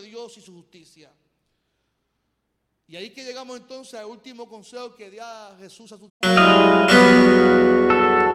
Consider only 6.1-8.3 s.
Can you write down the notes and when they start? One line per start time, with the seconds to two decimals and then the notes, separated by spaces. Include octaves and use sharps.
6.23 F#3 A#3
6.37 G3 G#3 E4 D#5 F5
6.89 E2 F#3 G3 B3 F#4
7.90 A4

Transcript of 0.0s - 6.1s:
Dios y su justicia. Y ahí que llegamos entonces al último consejo que da Jesús a sus